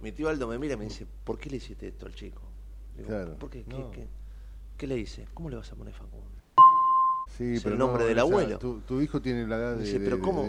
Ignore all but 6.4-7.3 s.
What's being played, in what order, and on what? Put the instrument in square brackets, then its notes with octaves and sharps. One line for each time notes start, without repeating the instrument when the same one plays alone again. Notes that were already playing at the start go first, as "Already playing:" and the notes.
[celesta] C6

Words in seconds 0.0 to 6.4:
Mi tío Aldo me mira y me dice, ¿por qué le hiciste esto al chico? claro. ¿Por qué? ¿Qué, ¿Qué le dice? ¿Cómo le vas a poner Facundo?